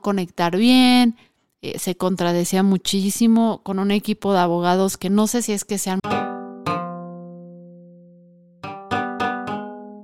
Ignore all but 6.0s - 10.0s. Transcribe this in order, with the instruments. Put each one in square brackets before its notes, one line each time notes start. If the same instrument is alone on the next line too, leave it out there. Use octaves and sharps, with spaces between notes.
[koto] G#3
G3 B3
F3
G3
G3 B3
G3 B3
G#3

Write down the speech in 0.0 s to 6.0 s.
conectar bien, eh, se contradecía muchísimo con un equipo de abogados que no sé si es que sean